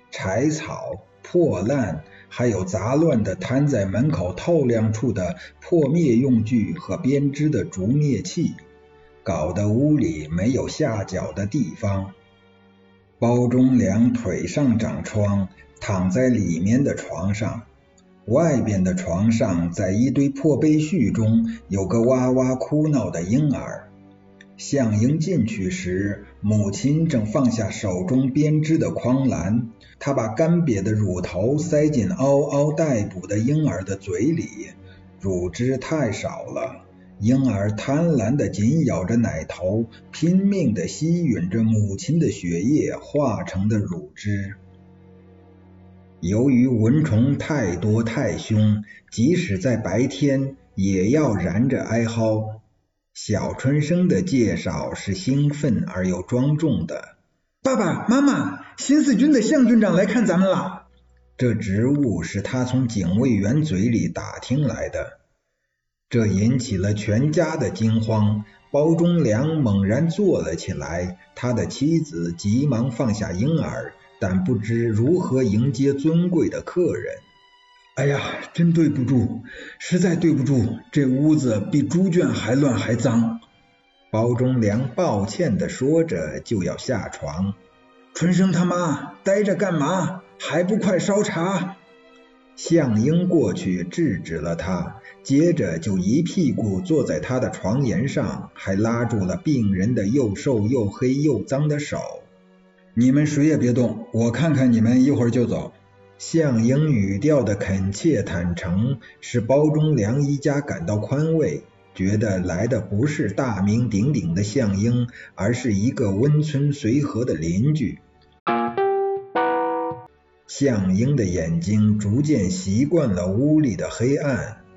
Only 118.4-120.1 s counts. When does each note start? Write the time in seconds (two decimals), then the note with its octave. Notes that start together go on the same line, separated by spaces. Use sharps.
118.47 A#3 F4 G#5 D6 E6
118.78 G4
119.35 E4 B4 F#5 A#5 B5 D6